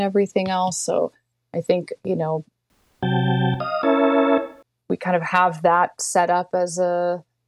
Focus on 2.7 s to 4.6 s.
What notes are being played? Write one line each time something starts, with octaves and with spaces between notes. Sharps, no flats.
C3 F#3 G5 A5
D#5 F5 D#6
C#4 E4 A#4 C#5 E5 A5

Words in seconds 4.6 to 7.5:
we kind of have that set up as a